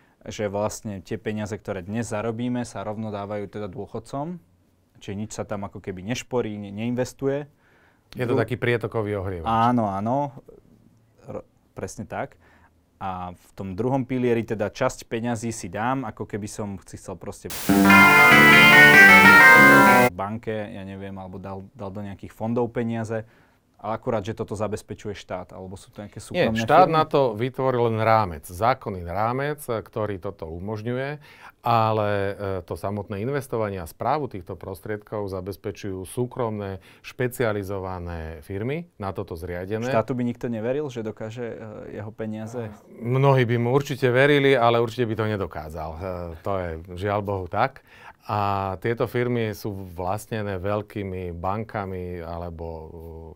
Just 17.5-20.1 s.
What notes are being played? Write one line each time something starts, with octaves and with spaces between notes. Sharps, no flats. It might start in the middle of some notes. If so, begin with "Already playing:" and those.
G2
G3
F4
D3
F4
B3
D2 E4
F3
F4
D3
F#4
D2
G2 G4
F#3 A4
D#3 A#4
B3 C5
C#2
G3
B2